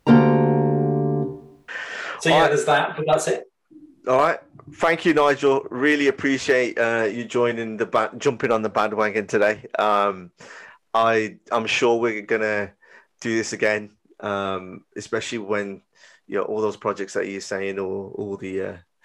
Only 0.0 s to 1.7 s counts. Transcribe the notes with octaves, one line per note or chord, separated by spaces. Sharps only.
D2 D3 A#3 G4 A#5